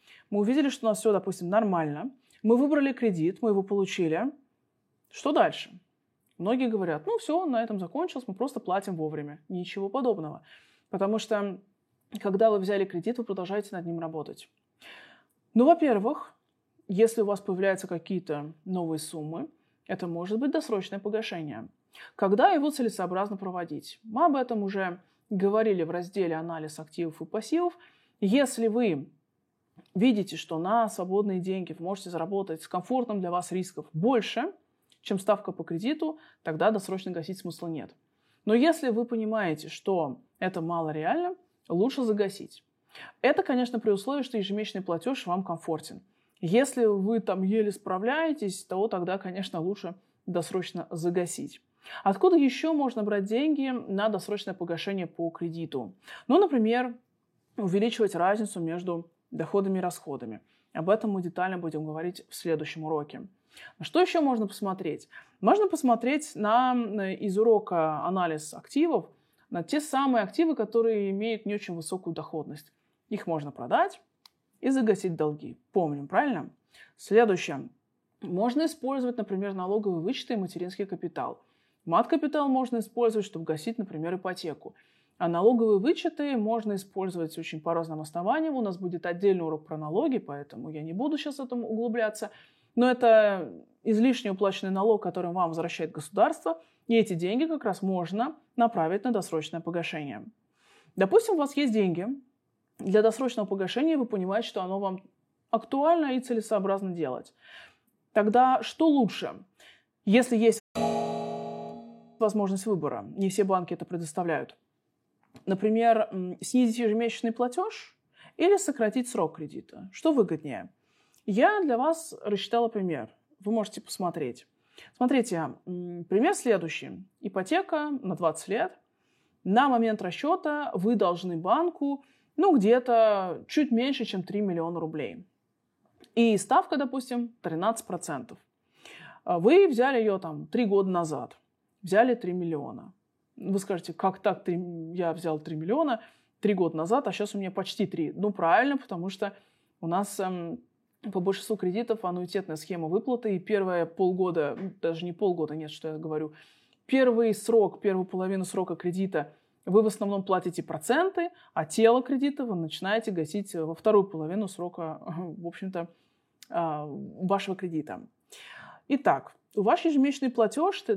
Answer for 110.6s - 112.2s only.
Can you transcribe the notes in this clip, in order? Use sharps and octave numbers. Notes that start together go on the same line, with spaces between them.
A#2 C#3 E3